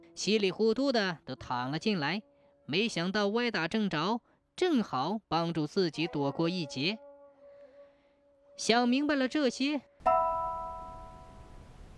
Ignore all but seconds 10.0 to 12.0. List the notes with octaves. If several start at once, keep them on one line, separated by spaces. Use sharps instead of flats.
E5 F#5 B5 E6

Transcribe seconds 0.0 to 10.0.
稀里糊涂的都躺了进来，没想到歪打正着，正好帮助自己躲过一劫。想明白了这些，